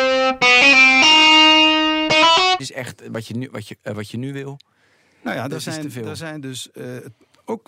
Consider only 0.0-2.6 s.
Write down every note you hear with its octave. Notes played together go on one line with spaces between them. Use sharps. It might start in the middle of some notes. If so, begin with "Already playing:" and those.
Already playing: C4
B3
C#4
C4
D#4
D#4
E4
F#4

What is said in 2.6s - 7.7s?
is echt wat je nu, wat je, eh, wat je nu wil. Nou ja, Dat daar zijn, daar zijn dus eh, ook